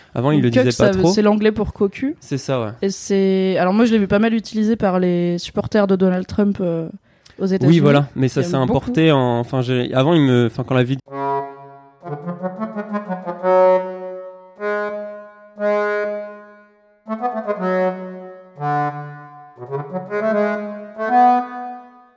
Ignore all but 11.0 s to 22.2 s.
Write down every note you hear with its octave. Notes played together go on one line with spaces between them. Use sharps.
C#3
F3
D3
F3
F#3
A3
G#3
G#3
F#3
F3
F#3
G#3
G#3
A3
B3
A3
G#3
F#3
D3
B2
C#3
D3
F#3
G#3
A3
G#3
A3
B3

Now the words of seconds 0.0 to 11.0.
Avant, il le Cuck, disait pas ça- trop. C'est l'anglais pour cocu. C'est ça, ouais. Et c'est. Alors moi, je l'ai vu pas mal utilisé par les supporters de Donald Trump euh, aux États-Unis. Oui, voilà. Mais ça s'est importé en. Enfin, avant, il me. Enfin, quand la vid...